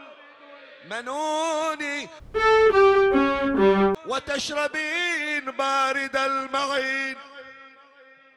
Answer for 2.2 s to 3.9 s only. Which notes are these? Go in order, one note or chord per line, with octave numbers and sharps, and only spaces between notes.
A4
G4
C#4
G3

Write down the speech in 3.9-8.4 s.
وتشربين بارد المعين.